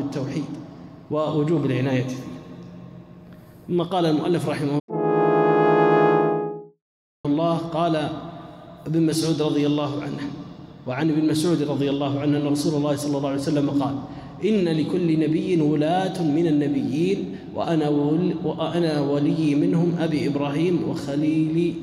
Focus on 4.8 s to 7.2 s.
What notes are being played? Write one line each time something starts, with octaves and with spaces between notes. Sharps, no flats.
D#3 E3 A3 D4 F4 G#4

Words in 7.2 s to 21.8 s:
الله قال ابن مسعود رضي الله عنه وعن ابن مسعود رضي الله عنه أن رسول الله صلى الله عليه وسلم قال إن لكل نبي ولاة من النبيين وأنا وأنا ولي منهم أبي إبراهيم وخليلي